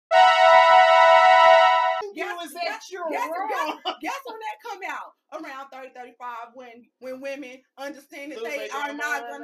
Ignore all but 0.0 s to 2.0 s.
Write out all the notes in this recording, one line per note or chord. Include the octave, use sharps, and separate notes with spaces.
E5 F#5 A#5 B5